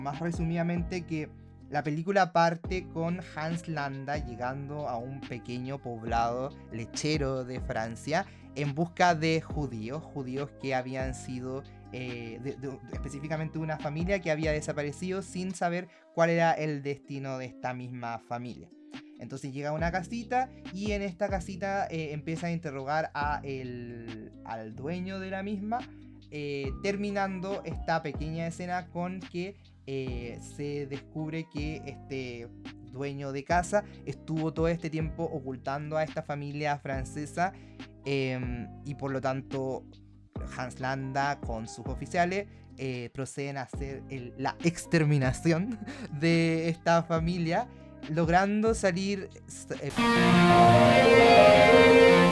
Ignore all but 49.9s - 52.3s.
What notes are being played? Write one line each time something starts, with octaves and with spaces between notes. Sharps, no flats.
A#3
F3
F3
A#2 F5
A#2
D#5
C4
C5
C4 A#4
C5
G#4 F5
C4 D#5
C4 C5
A#4
C4 C5
C5
C4 A#4
F3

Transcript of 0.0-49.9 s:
más resumidamente que la película parte con Hans Landa llegando a un pequeño poblado lechero de Francia en busca de judíos, judíos que habían sido eh, específicamente una familia que había desaparecido sin saber cuál era el destino de esta misma familia. Entonces llega a una casita y en esta casita eh, empieza a interrogar al dueño de la misma, eh, terminando esta pequeña escena con que eh, se descubre que este dueño de casa estuvo todo este tiempo ocultando a esta familia francesa em, y por lo tanto Hans Landa con sus oficiales eh, proceden a hacer la exterminación de esta familia logrando salir eh,